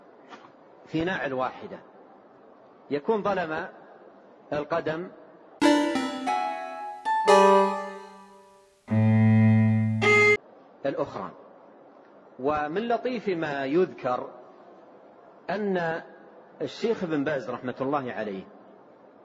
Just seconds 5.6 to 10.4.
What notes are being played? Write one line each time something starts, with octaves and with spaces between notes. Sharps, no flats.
D4 E4 A#4 B4 D5
C4
F#4 E5 G#5
A5
G3 G#4 D5 G#5
A2
G#4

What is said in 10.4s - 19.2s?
الأخرى. ومن لطيف ما يذكر أن الشيخ ابن باز رحمة الله عليه